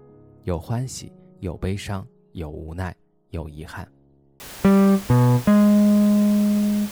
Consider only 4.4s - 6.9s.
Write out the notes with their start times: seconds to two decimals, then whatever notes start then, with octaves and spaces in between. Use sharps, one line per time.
4.65 G3
5.10 B2
5.47 G#3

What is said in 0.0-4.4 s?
有欢喜，有悲伤，有无奈，有遗憾。